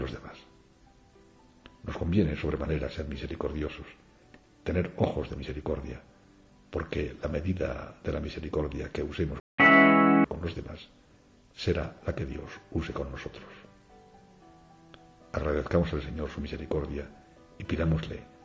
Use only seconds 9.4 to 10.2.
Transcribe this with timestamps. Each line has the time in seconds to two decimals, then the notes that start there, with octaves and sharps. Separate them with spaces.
9.60 E3 G#3 C#4 E5 F#5